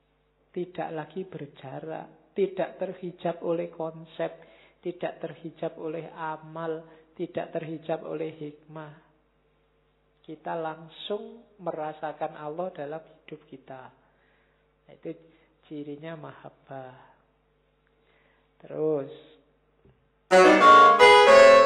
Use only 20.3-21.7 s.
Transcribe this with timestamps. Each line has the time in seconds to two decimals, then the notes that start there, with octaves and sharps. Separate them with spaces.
20.32 F#3
20.44 F3 G3 B3 D4 D#4
20.61 D3 G#3 A#3 C#5 D#5 F5
20.99 G#4 B4
21.26 C3 A3 C4 C#5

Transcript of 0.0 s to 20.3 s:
Tidak lagi berjarak. Tidak terhijab oleh konsep. Tidak terhijab oleh amal. Tidak terhijab oleh hikmah. Kita langsung merasakan Allah dalam hidup kita. Itu cirinya mahabbah. Terus.